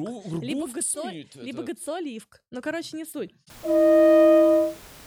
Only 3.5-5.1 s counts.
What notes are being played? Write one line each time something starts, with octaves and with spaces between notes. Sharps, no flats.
E4 D#5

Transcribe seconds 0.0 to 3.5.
Ру- Ргувк Либо Смит, это- либо ГЦО Ливк. Ну, короче, не суть.